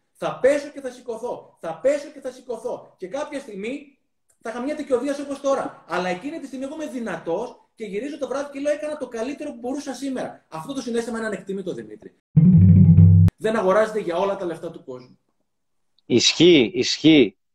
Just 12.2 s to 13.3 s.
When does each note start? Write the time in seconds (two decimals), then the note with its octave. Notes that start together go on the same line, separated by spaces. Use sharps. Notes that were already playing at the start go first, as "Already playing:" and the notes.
12.37 D3 E3
12.45 F#3
12.53 E3
12.57 G2 F#3
12.69 E3
12.76 D3 F#3
12.84 E3
12.97 G2 E3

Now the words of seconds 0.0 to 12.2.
Θα πέσω και θα σηκωθώ. Θα πέσω και θα σηκωθώ. Και κάποια στιγμή θα είχα μια δικαιοδία όπως τώρα. Αλλά εκείνη τη στιγμή εγώ είμαι δυνατός και γυρίζω το βράδυ και λέω: Έκανα το καλύτερο που μπορούσα σήμερα. Αυτό το συνέστημα είναι ανεκτήμητο, Δημήτρη.